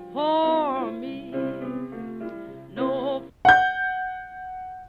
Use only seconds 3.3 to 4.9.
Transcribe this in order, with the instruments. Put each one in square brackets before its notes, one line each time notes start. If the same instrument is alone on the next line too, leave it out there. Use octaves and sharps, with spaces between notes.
[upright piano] F#5 G6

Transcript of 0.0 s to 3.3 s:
poor me.